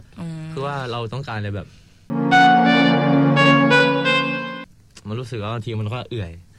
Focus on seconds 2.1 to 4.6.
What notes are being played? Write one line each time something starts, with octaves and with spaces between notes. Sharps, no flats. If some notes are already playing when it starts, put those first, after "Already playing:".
Already playing: D3 F3 A#3 C#4
F#5
D5
C#5
B4
C5